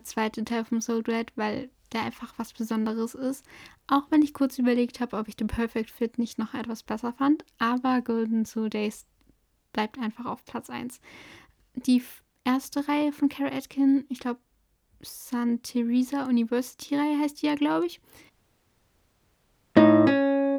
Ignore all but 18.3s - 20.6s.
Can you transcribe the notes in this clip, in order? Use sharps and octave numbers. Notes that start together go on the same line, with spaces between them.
A2 D#4
C#4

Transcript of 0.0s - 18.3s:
zweite Teil vom Soul Dread, weil der einfach was Besonderes ist. Auch wenn ich kurz überlegt habe, ob ich den Perfect Fit nicht noch etwas besser fand. Aber Golden Soul Days bleibt einfach auf Platz 1. Die erste Reihe von Kara Atkin, ich glaube, St. Teresa University Reihe heißt die ja, glaube ich